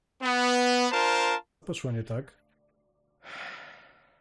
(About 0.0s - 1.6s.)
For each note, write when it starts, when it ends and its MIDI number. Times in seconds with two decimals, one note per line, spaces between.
0.22 0.87 59
0.92 1.34 62
0.92 1.34 65
0.92 1.34 70
0.92 1.34 72
0.92 1.34 81